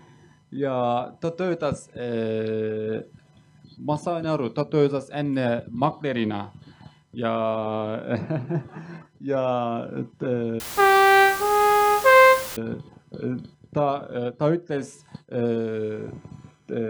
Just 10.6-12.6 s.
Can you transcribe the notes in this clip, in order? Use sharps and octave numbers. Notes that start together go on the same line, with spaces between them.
G4
G#4
C5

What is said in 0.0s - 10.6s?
Ja ta töötas, ma sain aru, ta töötas enne maklerina ja ja